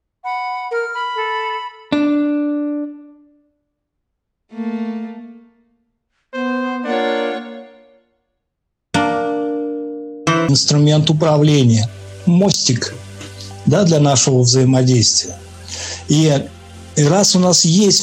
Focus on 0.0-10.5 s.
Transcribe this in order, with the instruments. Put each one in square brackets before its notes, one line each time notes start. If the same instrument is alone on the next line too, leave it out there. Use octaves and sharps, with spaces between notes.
[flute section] F#5 B5
[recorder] A#4 [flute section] F6
[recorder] B5
[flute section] A4
[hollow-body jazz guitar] D4
[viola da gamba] A3 A#3
[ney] B3 [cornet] C5
[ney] A#3 [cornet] D4 [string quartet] F4 C#5 F#5
[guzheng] A#3 D4
[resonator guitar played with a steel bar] E3 [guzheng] C5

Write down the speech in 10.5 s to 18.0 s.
инструмент управления. Мостик да, для нашего взаимодействия. И и раз у нас есть